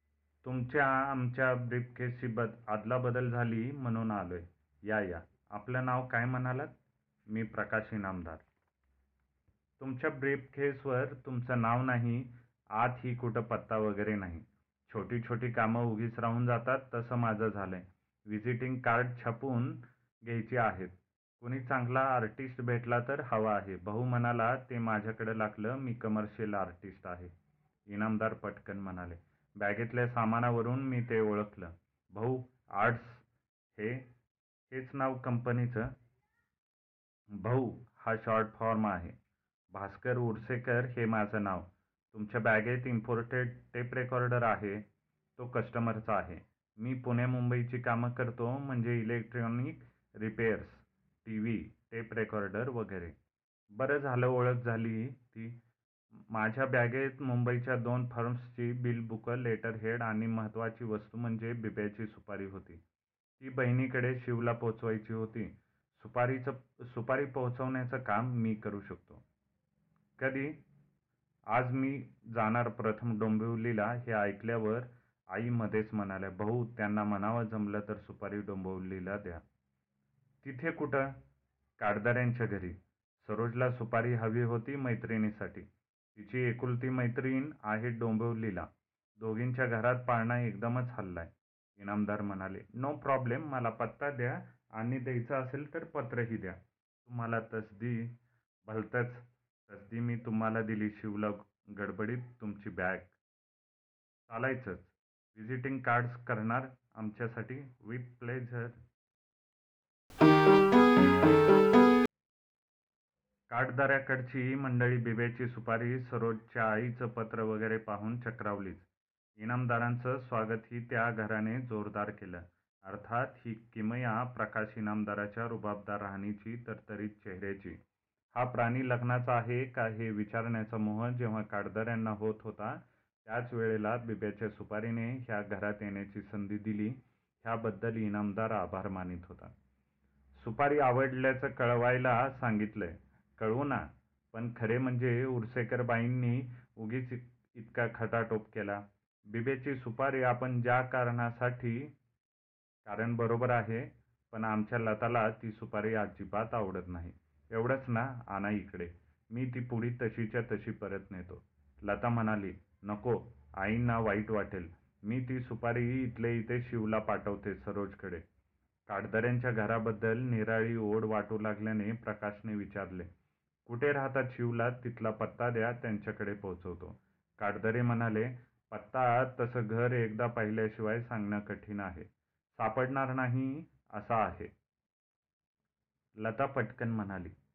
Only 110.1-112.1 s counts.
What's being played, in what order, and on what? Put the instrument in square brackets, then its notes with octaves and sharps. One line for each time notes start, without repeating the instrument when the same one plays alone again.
[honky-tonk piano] D#3 [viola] G4
[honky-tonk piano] G3
[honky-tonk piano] B3 [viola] G#4
[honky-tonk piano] F#2
[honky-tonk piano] D#3 [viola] A4
[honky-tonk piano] G3
[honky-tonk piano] B3 [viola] G#4